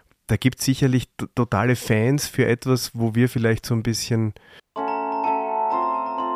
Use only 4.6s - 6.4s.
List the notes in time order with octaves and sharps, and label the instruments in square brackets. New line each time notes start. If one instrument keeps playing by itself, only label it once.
[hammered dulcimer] A3 C#4 F#4 A4 [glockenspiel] C6
[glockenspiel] A#5
A#5
[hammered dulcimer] A3 C#4 F#4 A4 [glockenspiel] A5
[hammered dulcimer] C4 F4 C5 [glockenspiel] A#5
[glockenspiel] A#5
A5
A#5
[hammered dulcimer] C4 F4 [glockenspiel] C6